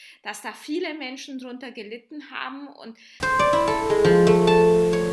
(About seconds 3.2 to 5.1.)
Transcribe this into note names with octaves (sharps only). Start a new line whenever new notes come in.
C5
D5
E4
A4
G#3
F3
A3
A5
C#5